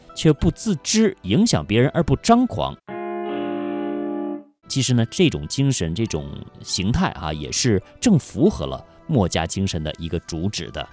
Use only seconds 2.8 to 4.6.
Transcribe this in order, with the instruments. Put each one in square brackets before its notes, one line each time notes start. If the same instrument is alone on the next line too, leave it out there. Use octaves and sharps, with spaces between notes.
[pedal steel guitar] G#3 F4
[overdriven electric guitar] D4 G#4